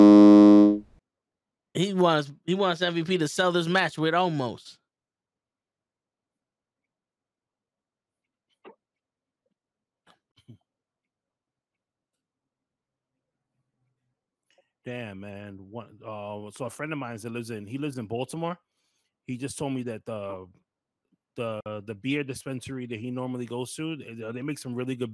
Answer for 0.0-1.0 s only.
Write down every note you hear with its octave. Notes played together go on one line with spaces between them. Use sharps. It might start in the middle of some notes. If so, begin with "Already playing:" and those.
Already playing: G#2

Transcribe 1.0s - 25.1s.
he wants he wants MVP to sell this match with Omos. Damn, man. One, uh, so a friend of mine that lives in he lives in Baltimore. He just told me that the the the beer dispensary that he normally goes to, they, they make some really good